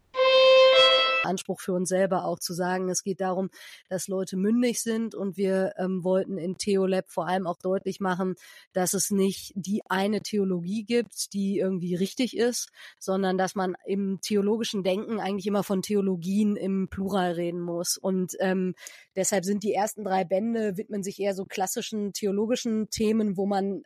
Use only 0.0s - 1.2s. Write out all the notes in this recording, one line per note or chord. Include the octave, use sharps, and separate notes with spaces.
C5
E5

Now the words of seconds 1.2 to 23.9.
Anspruch für uns selber auch zu sagen, es geht darum, dass Leute mündig sind und wir ähm, wollten in Theolab vor allem auch deutlich machen, dass es nicht die eine Theologie gibt, die irgendwie richtig ist, sondern dass man im theologischen Denken eigentlich immer von Theologien im Plural reden muss. Und ähm, deshalb sind die ersten drei Bände, widmen sich eher so klassischen theologischen Themen, wo man